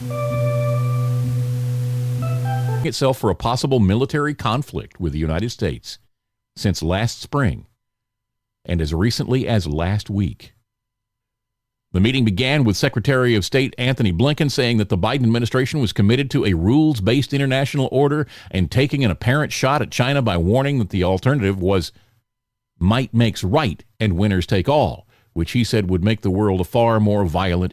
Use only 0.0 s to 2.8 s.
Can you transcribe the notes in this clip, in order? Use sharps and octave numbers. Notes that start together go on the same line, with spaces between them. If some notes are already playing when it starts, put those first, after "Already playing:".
Already playing: B2
D5
B2
B2
B2 E5
G5
A4